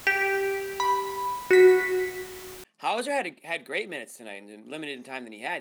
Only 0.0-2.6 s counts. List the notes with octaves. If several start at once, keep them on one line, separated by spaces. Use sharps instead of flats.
G4
B5
F#4 B6